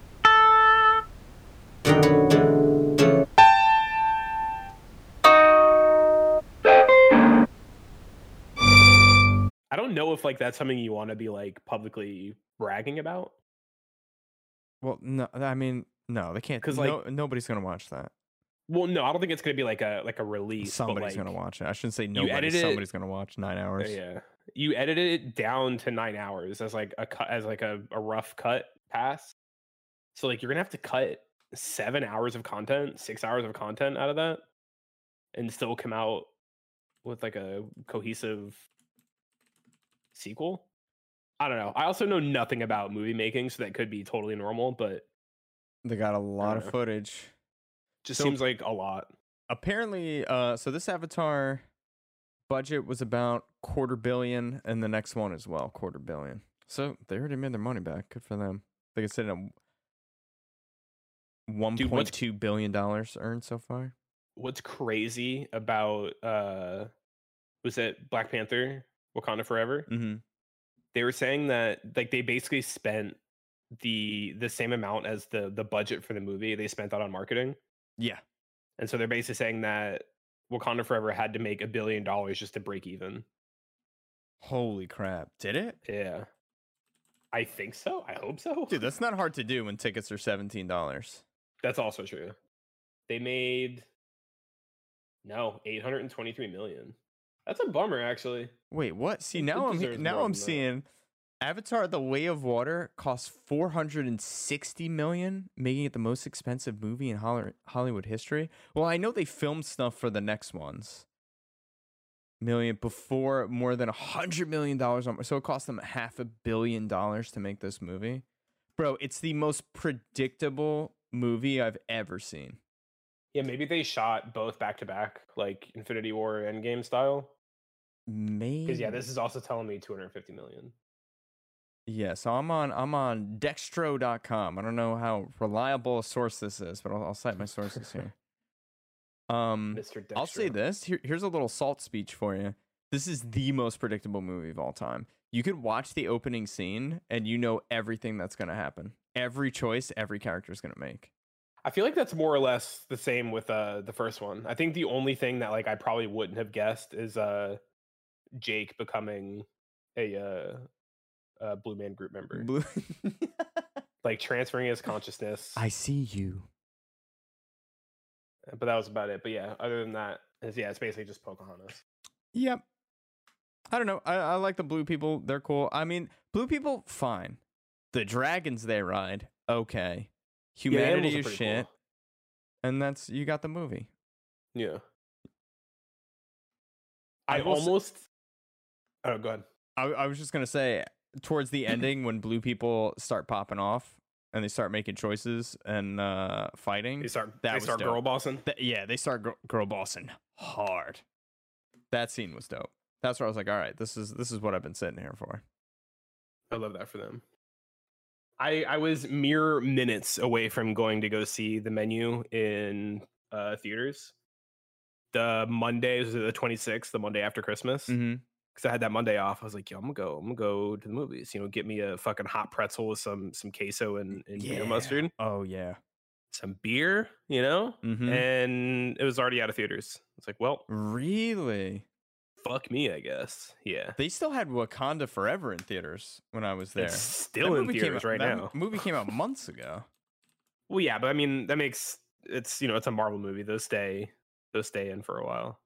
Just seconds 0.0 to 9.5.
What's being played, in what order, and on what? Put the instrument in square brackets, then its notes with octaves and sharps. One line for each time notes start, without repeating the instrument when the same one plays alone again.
[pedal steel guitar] A4
[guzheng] F#2 B2 D3 D#3 G5 A#5
F#4 B4 C#5
D3 E3 G#3 D4
C#3 E3 F3 A3 C#4
[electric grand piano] G5 A5
[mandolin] D#4 F#4
[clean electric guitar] A4 C5 D#5 E5 G5
C5
D3 D#3 G#3 A#3 C#4 D#4
[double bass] G1 G2 [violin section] D6 D7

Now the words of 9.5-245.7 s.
I don't know if like that's something you want to be like publicly bragging about. Well, no, I mean, no, they can't Because like- no, nobody's gonna watch that. Well, no, I don't think it's gonna be like a like a release. Somebody's but, gonna watch it. I shouldn't say nobody. edited it- Somebody's gonna watch nine uh, hours. Yeah, you edited it down to nine hours as like a cut as like a, a rough cut pass. So like you're gonna have to cut seven hours of content, six hours of content out of that, and still come out with like a cohesive sequel. I don't know. I also know nothing about movie making, so that could be totally normal, but They got a lot of know. footage. just So- seems like a lot. apparently uh so this avatar budget was about quarter billion and the next one as well quarter billion so they already made their money back good for them they could sit at one point two billion dollars earned so far What's crazy about uh was it Black Panther Wakanda Forever? mm-hmm. they were saying that like they basically spent the the same amount as the the budget for the movie they spent that on marketing. Yeah. And so they're basically saying that Wakanda Forever had to make a billion dollars just to break even. Holy crap. Did it? Yeah. I think so. I hope so. Dude, that's not hard to do when tickets are $17. That's also true. They made no 823 million. That's a bummer, actually. Wait, what? See, It now I'm now I'm seeing Avatar: The Way of Water costs 460 million, making it the most expensive movie in Hollywood history. Well, I know they filmed stuff for the next ones. Million before more than a hundred million dollars on so it cost them half a billion dollars to make this movie. Bro, it's the most predictable movie I've ever seen. Yeah, maybe they shot both back to back, like Infinity War Endgame style. Maybe Because yeah, this is also telling me 250 million. Yeah, so I'm on I'm on dexerto.com. I don't know how reliable a source this is, but I'll, I'll cite my sources here. Um Mr. Dexter. I'll say this. Here, here's a little salt speech for you. This is the most predictable movie of all time. You could watch the opening scene and you know everything that's going to happen. Every choice every character is going to make. I feel like that's more or less the same with uh the first one. I think the only thing that like I probably wouldn't have guessed is uh Jake becoming a uh, uh Blue Man Group member, Blue- like transferring his consciousness. I see you. but that was about it. But yeah, other than that, is yeah, it's basically just Pocahontas. Yep. I don't know. I, I like the blue people. They're cool. I mean, blue people, fine. The dragons they ride, okay. Yeah, Humanity are is shit. cool. And that's you got the movie. Yeah. I I, s- almost. Oh, go ahead. I, I was just gonna say towards the ending when blue people start popping off and they start making choices and uh fighting. They start. That they start dope. girl bossing. th- yeah, they start gr- girl bossing hard. That scene was dope. That's where I was like, all right, this is this is what I've been sitting here for. I love that for them. I I was mere minutes away from going to go see the menu in uh theaters. The Monday was the 26th, the Monday after Christmas. Mm-hmm. Because I had that Monday off. I was like, yo, I'm gonna go, I'm gonna go to the movies. You know, get me a fucking hot pretzel with some some queso and, and beer mustard, Oh yeah. some beer, you know? Mm-hmm. And it was already out of theaters. It's like, well, really? Fuck me, I guess. Yeah. They still had Wakanda Forever in theaters when I was there. It's still in theaters out- right now. Movie came out months ago. Well, yeah, but I mean, that makes it's you know it's a Marvel movie. Those stay those stay in for a while.